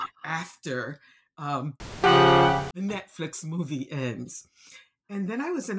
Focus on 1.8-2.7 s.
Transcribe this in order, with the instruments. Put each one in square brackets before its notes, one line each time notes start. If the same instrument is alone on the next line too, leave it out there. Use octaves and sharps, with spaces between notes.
[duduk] C#3 [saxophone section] F3 [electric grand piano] G4 [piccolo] F#5